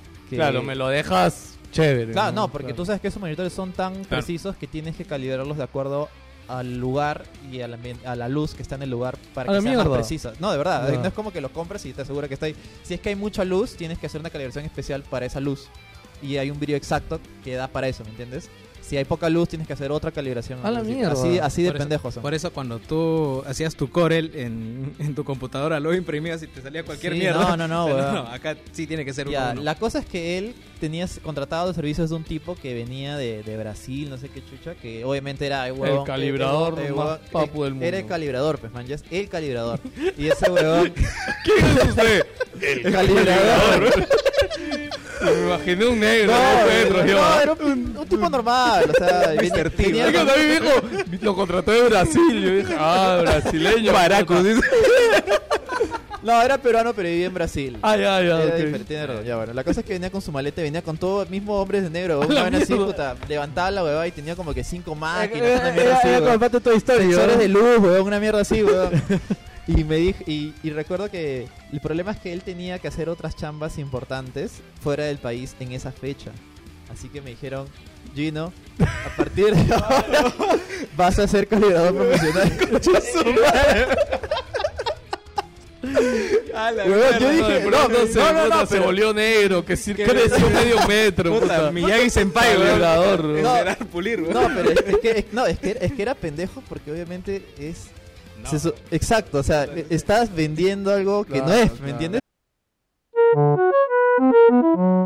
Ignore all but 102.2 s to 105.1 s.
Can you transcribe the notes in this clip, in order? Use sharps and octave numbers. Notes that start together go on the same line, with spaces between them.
A#4
D3
F#4
C#5
B4
C4
A#4
B3
E4
F#3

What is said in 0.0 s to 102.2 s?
que- Claro, me lo dejas chévere. Claro, no, porque Claro. tú sabes que esos monitores son tan precisos que tienes que calibrarlos de acuerdo al lugar y al ambien- a la luz que está en el lugar para A que la sea más mierda. precisa. No, de verdad, no es como que lo compres y te asegura que está ahí. Si es que hay mucha luz, tienes que hacer una calibración especial para esa luz. Y hay un vídeo exacto que da para eso, ¿me entiendes? Si hay poca luz, tienes que hacer otra calibración. A la Así- mierda. Así, así de Por eso- pendejos son. Por eso cuando tú hacías tu Corel en, en tu computadora, lo imprimías y te salía cualquier Sí, mierda. no, no, no, Pero weón. acá sí tiene que ser Ya, uno, la cosa es que él tenía contratado de servicios de un tipo que venía de, de Brasil, no sé qué chucha, que obviamente era huevón, El calibrador más huevón, papu del mundo. Era el calibrador, pues man, ya es el calibrador. y ese huevón, ¿Quién es usted? el calibrador. Me imaginé un negro, No, no, Pedro, no, yo. era un, un tipo normal, o sea, tenía- que también dijo, lo contrató de Brasil. Yo dije, ah, brasileño. Baracos. No, era peruano, pero vivía en Brasil. Ah, ya, ya. Era tiene razón, ya, bueno. La cosa es que venía con su maleta, venía con todo, mismo hombres de negro. Una vaina así, puta, levantaba la huevada y tenía como que cinco máquinas. Era- una mierda era- así, era huevón. parte de luz, weón, una mierda así, weón. y me dije, y, y recuerdo que el problema es que él tenía que hacer otras chambas importantes fuera del país en esa fecha. Así que me dijeron, Gino, a partir de ahora vas a ser calibrador profesional. Yo dije, no, pronto se, no, no, no, se pero- volvió negro, que sí creció medio metro. Puta, Puta, Miyagi Senpai, weón. Calibrador, No, Gerard Pulir, weón. No, pero es, es que, es- no, es, que, es que era pendejo porque obviamente es... se su- exacto, o sea, e- estás vendiendo algo que no es, ¿me claro, entiendes?